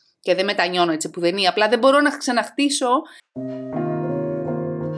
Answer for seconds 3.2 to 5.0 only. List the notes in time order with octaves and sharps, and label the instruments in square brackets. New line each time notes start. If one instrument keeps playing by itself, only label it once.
[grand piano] C3 [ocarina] D#5
[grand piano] D#3 A#3 F4
[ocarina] C5
[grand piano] C3 [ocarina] C#5
[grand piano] D#3 A#3 F4 [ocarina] C5
[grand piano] D#3 [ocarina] C5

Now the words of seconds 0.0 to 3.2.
και δεν μετανιώνω έτσι που δεν είναι. Απλά δεν μπορώ να ξαναχτίσω